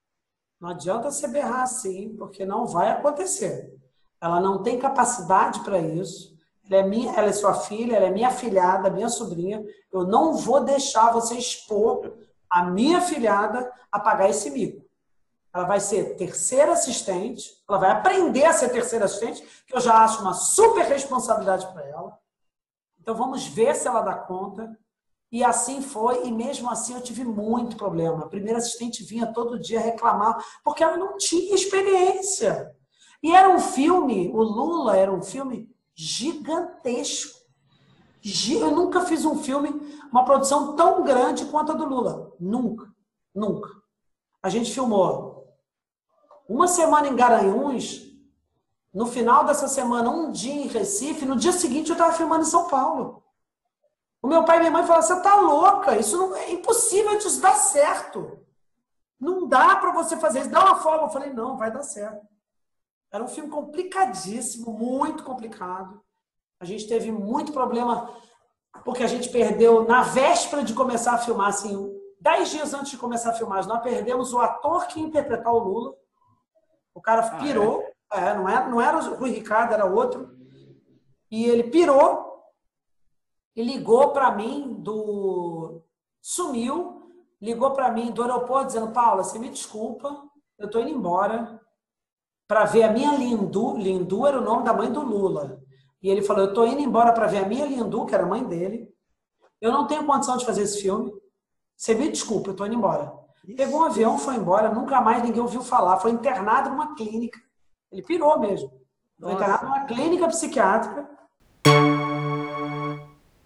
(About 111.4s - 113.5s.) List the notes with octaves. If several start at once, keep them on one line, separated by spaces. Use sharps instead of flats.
D3 C#6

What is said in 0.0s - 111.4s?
não adianta você berrar assim, porque não vai acontecer. Ela não tem capacidade para isso. Ela é, minha, ela é sua filha, ela é minha filhada, minha sobrinha. Eu não vou deixar você expor a minha filhada a pagar esse mico. Ela vai ser terceira assistente, ela vai aprender a ser terceira assistente, que eu já acho uma super responsabilidade para ela. Então vamos ver se ela dá conta. E assim foi, e mesmo assim eu tive muito problema. A primeira assistente vinha todo dia reclamar, porque ela não tinha experiência. E era um filme, o Lula era um filme gigantesco. Eu nunca fiz um filme, uma produção tão grande quanto a do Lula. Nunca, nunca. A gente filmou uma semana em Garanhuns, no final dessa semana, um dia em Recife, no dia seguinte eu estava filmando em São Paulo. O meu pai e minha mãe falaram: você está louca, isso não é impossível disso dar certo. Não dá para você fazer isso, dá uma folga. Eu falei: não, vai dar certo. Era um filme complicadíssimo, muito complicado. A gente teve muito problema porque a gente perdeu na véspera de começar a filmar, assim, dez dias antes de começar a filmar, nós perdemos o ator que ia interpretar o Lula. O cara ah, pirou, é? É, não, era, não era o Rui Ricardo, era outro. E ele pirou e ligou para mim do. Sumiu, ligou para mim do aeroporto dizendo: Paula, você me desculpa, eu estou indo embora para ver a minha Lindu. Lindu era o nome da mãe do Lula. E ele falou: Eu estou indo embora para ver a minha Lindu, que era a mãe dele. Eu não tenho condição de fazer esse filme. Você me desculpa, eu estou indo embora. Pegou um avião, foi embora, nunca mais ninguém ouviu falar. Foi internado numa clínica. Ele pirou mesmo. Foi internado numa clínica psiquiátrica.